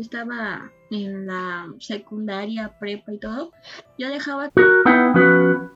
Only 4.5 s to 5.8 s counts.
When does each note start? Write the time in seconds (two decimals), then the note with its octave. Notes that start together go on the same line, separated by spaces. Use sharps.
4.57 F#4 A#4
4.85 B3 D#4 E4 B4 F#5 G5
5.14 F3 B3 C#4 F#4 B4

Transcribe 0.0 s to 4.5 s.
estaba en la secundaria, prepa y todo, yo dejaba